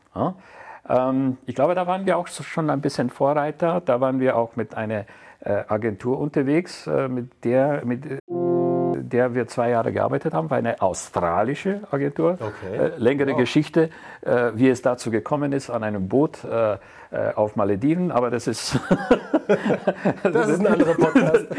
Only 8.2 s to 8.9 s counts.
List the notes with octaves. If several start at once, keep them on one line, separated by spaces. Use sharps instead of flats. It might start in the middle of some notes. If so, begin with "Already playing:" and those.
C3 F3 F4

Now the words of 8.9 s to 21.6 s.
der wir zwei Jahre gearbeitet haben, war eine australische Agentur. Okay. Äh, längere wow. Geschichte, äh, wie es dazu gekommen ist, an einem Boot äh, äh, auf Malediven, aber das ist, das ist ein anderer Podcast.